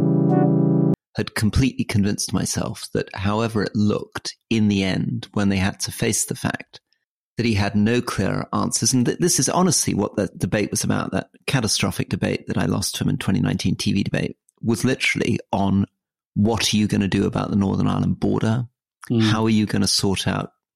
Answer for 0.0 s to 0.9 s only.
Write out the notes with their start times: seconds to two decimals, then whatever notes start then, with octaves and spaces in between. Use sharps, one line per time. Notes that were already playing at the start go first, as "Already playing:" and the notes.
Already playing: C#3 E3 G3
0.30 D4 F#4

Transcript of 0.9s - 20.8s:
had completely convinced myself that however it looked in the end, when they had to face the fact that he had no clear answers. And th- this is honestly what the debate was about. That catastrophic debate that I lost to him in 2019 TV debate was literally on what are you going to do about the Northern Ireland border? Mm. How are you going to sort out